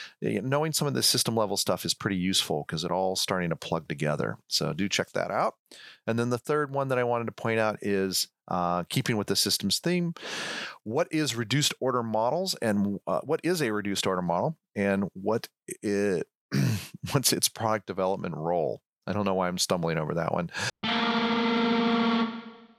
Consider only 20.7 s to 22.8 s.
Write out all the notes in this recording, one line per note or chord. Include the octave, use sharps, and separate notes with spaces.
A3 A#3